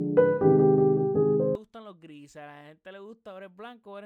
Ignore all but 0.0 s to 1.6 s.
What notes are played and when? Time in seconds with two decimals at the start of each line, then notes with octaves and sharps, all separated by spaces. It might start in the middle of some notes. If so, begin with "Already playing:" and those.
Already playing: D3 F3 G#3
0.17 B4
0.41 C3 D#3 G#3 G4
0.59 G4
0.78 G4
0.97 G4
1.14 C3 D#3 G#3 G#4
1.39 C5